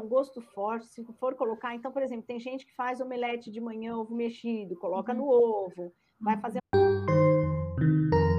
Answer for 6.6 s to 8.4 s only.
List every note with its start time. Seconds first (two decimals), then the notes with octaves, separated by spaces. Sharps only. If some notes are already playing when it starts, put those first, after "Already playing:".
6.73 G2 G4 G5
7.08 D#3 C5 C6
7.43 F2
7.78 C3 D#3
8.12 F2 A#4 A#5